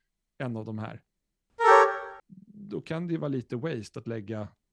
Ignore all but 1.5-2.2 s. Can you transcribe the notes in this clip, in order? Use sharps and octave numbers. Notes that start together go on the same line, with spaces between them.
G4 A4 A#4 C#5